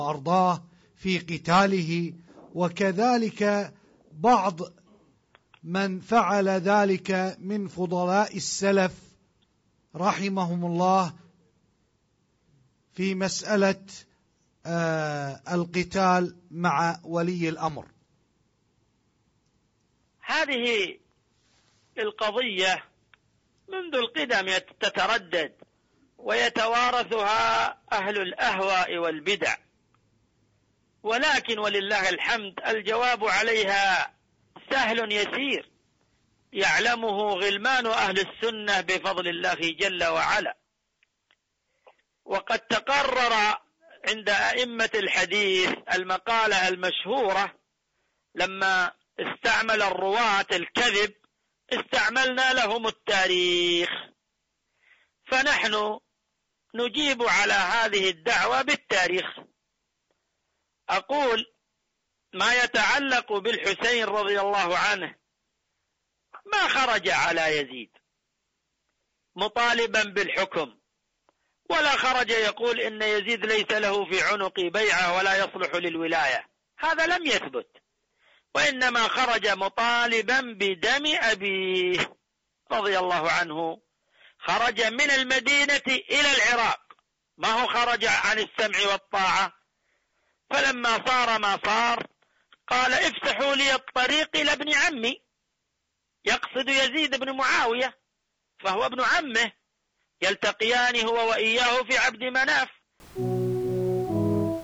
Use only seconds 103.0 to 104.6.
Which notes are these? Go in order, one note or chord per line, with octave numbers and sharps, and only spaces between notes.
B2 F#3 F#4
B2 F#3
G#2 E3 G#3 E4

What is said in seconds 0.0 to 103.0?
وأرضاه في قتاله وكذلك بعض من فعل ذلك من فضلاء السلف رحمهم الله في مسألة آه القتال مع ولي الأمر. هذه القضية منذ القدم تتردد ويتوارثها أهل الأهواء والبدع. ولكن ولله الحمد الجواب عليها سهل يسير. يعلمه غلمان أهل السنة بفضل الله جل وعلا. وقد تقرر عند أئمة الحديث المقالة المشهورة لما استعمل الرواة الكذب استعملنا لهم التاريخ. فنحن نجيب على هذه الدعوة بالتاريخ. أقول ما يتعلق بالحسين رضي الله عنه ما خرج على يزيد مطالبا بالحكم ولا خرج يقول إن يزيد ليس له في عنقي بيعة ولا يصلح للولاية. هذا لم يثبت وإنما خرج مطالبا بدم أبيه رضي الله عنه. خرج من المدينة إلى العراق ما هو خرج عن السمع والطاعة. فلما صار ما صار قال افتحوا لي الطريق إلى ابن عمي. يقصد يزيد بن معاوية فهو ابن عمه يلتقيان هو وإياه في عبد مناف